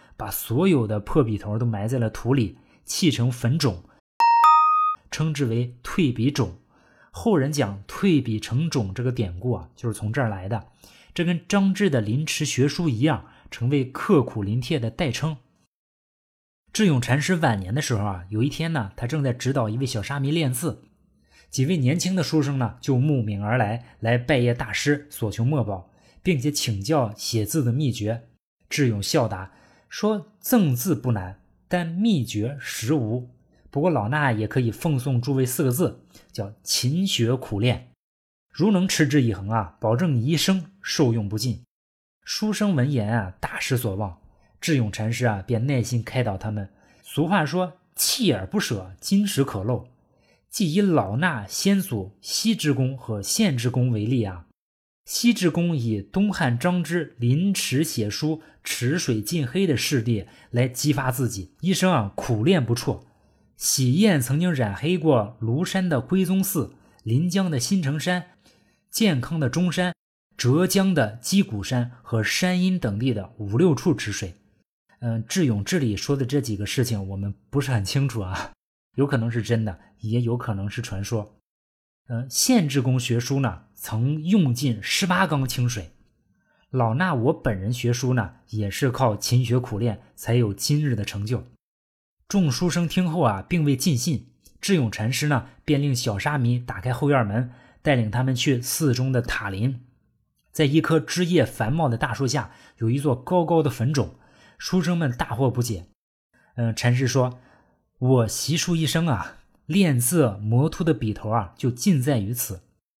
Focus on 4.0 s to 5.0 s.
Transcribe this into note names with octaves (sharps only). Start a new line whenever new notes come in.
A#5
D#6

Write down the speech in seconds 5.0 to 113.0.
称之为退笔冢。后人讲退笔成冢这个典故啊，就是从这儿来的。这跟张志的临池学书一样，成为刻苦临帖的代称。智勇禅师晚年的时候啊，有一天呢，他正在指导一位小沙弥练字，几位年轻的书生呢就慕名而来，来拜谒大师，所求墨宝，并且请教写字的秘诀。智勇笑答说：“赠字不难，但秘诀实无。不过老衲也可以奉送诸位四个字，叫勤学苦练。”如能持之以恒啊，保证你一生受用不尽。书生闻言啊，大失所望。智勇禅师啊，便耐心开导他们。俗话说：“锲而不舍，金石可镂。”即以老衲先祖西之公和献之公为例啊。西之公以东汉张芝临池写书，池水尽黑的事例来激发自己，一生啊苦练不辍。喜宴曾经染黑过庐山的归宗寺，临江的新城山。健康的中山、浙江的鸡谷山和山阴等地的五六处池水，嗯，智勇这里说的这几个事情，我们不是很清楚啊。有可能是真的，也有可能是传说。嗯，县志公学书呢，曾用尽十八缸清水。老衲我本人学书呢，也是靠勤学苦练，才有今日的成就。众书生听后啊，并未尽兴。智勇禅师呢，便令小沙弥打开后院门，带领他们去寺中的塔林。在一棵枝叶繁茂的大树下，有一座高高的坟冢。书生们大惑不解。嗯，禅师说：“我习书一生啊，练字磨秃的笔头啊，就尽在于此。